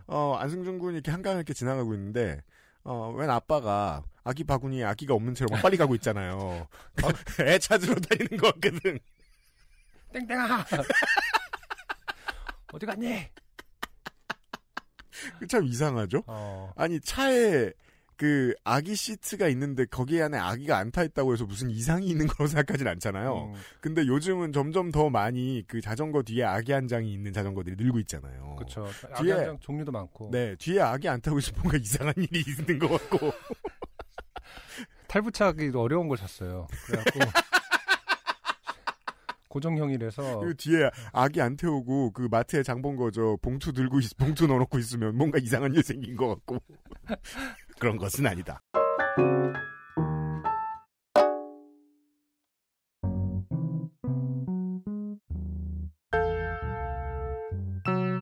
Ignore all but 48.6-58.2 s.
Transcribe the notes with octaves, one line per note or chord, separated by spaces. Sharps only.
A#4 C#5 D#5 C6 E6
C#5 G5 D6 F#6 G#6 A6
C#3 C4 F#4 D5 D#7
G#6
D#2
A5 E6
D4 F#4 G#4
G1 F#2 A#3 C#4
C3 D#3 E3
C3 B3
F#3
G#3
D#2 F#3
G#1 E2 E3 A4 F5 G6
D2 A#2 F#3
D#1 C2
F#2 G3
C3 F#3 E6 E7